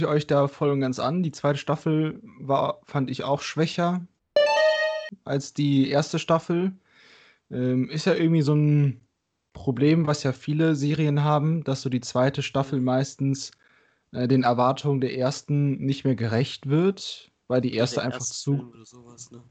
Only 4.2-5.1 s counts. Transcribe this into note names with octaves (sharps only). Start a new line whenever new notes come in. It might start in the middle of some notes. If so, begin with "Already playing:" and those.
D5
A5
D#5